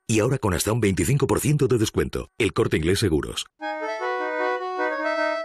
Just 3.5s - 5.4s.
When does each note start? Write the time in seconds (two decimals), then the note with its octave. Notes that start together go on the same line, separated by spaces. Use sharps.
3.61 D#4 G#5
3.81 A4
3.88 E5
4.01 F#4 B4
4.20 D#4
4.39 F#4
4.59 F#4
4.78 D#4 B4
4.91 C#5
4.98 D#4
5.04 E5
5.17 D#4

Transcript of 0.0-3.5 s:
Y ahora con hasta un 25% de descuento. El Corte Inglés Seguros.